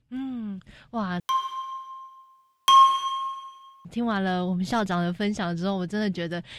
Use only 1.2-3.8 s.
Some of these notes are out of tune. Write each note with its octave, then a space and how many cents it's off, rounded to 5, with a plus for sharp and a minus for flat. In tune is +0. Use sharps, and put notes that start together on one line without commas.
C6 +20
C6 +45